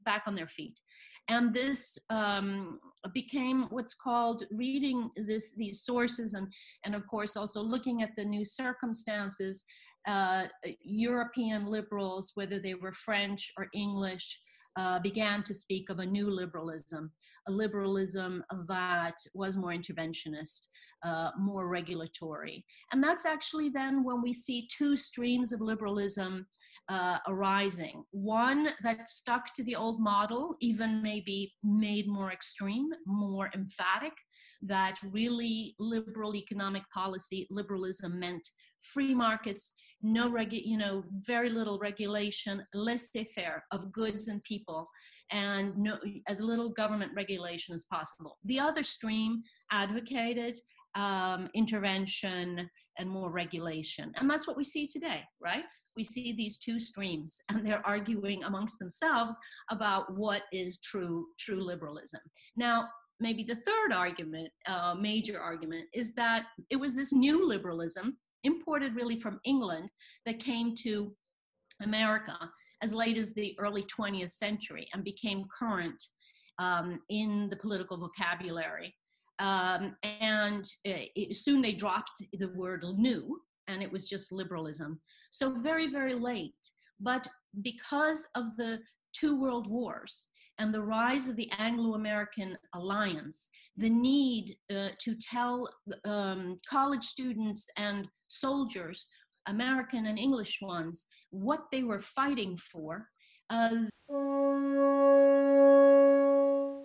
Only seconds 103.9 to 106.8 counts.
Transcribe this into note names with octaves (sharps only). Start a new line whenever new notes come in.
C#4 C#5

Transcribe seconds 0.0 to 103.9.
back on their feet. And this um, became what's called reading this, these sources and, and, of course, also looking at the new circumstances. Uh, European liberals, whether they were French or English, uh, began to speak of a new liberalism, a liberalism that was more interventionist, uh, more regulatory. And that's actually then when we see two streams of liberalism uh, arising. One that stuck to the old model, even maybe made more extreme, more emphatic, that really liberal economic policy, liberalism meant free markets, no regu- you know, very little regulation, laissez-faire of goods and people, and no, as little government regulation as possible. The other stream advocated um, intervention and more regulation, and that's what we see today, right? We see these two streams, and they're arguing amongst themselves about what is true true liberalism. Now, maybe the third argument, uh, major argument, is that it was this new liberalism imported really from England that came to America as late as the early 20th century and became current um, in the political vocabulary. Um, and it, it, soon they dropped the word new and it was just liberalism. So, very, very late. But because of the two world wars and the rise of the Anglo American alliance, the need uh, to tell um, college students and soldiers, American and English ones, what they were fighting for, uh,